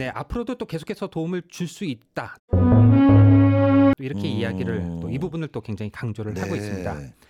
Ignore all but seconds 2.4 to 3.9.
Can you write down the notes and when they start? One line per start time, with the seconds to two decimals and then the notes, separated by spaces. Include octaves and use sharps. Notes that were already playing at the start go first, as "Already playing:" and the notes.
2.53 F#2 B3
2.72 A2
2.90 C#4
3.09 G#2
3.26 C#4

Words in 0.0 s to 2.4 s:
네, 앞으로도 또 계속해서 도움을 줄 수 있다.